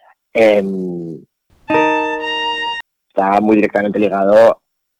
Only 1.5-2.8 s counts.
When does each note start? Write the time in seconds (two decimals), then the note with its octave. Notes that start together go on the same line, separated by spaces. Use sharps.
1.70 D#4 A#4 A5
2.21 A#5